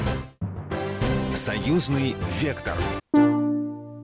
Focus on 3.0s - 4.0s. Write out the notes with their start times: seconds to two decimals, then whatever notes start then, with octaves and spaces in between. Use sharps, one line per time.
3.14 A#2 D4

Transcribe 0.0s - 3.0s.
Союзный вектор